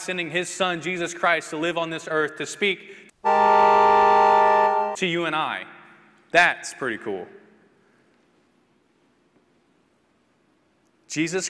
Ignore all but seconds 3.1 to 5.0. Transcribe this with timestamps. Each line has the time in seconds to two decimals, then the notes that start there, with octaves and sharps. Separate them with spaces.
3.25 G#3 G4 A#4 A5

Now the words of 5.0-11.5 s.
to you and I. That's pretty cool. Jesus